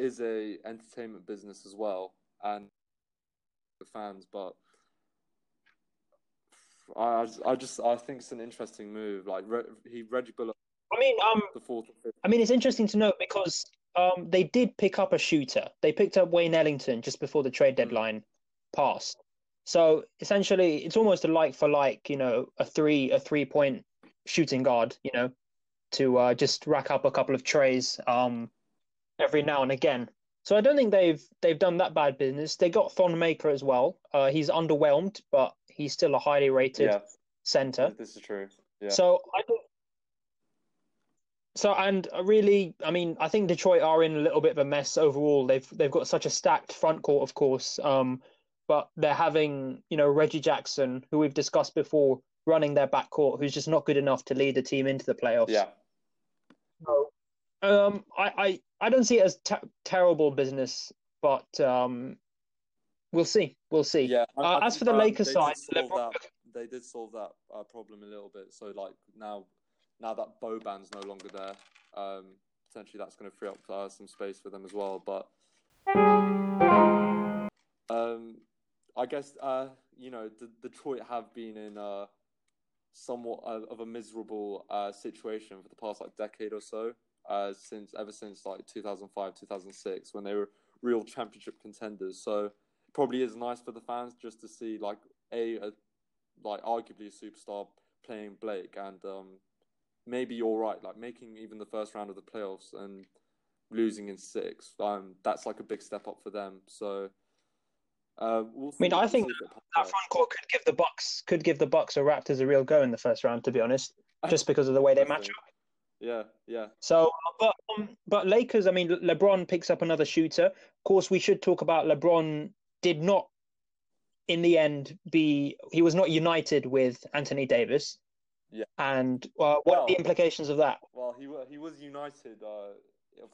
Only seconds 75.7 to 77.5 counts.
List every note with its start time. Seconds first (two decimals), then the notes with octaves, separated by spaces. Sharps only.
75.87 G4
75.95 G3 G#4
76.60 F3 G4
76.68 F4
76.71 G#3
76.77 D#4